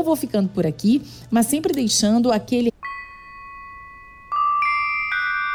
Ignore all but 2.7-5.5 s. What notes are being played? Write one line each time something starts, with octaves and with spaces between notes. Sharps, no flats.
C#6 B6
D6 D#6
C7 D7
F#6 G6 B6 D7